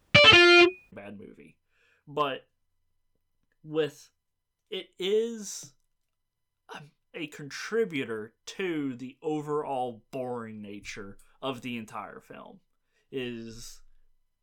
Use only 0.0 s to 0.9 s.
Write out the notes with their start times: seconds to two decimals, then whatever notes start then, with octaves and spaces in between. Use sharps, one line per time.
0.16 D5
0.25 A4
0.33 F4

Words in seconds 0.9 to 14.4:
bad movie. But with it is a, a contributor to the overall boring nature of the entire film is